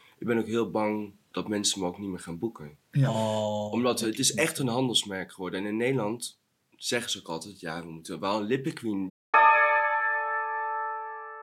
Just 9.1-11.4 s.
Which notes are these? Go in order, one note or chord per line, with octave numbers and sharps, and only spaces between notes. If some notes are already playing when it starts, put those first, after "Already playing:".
A4 D5 G#5 D#6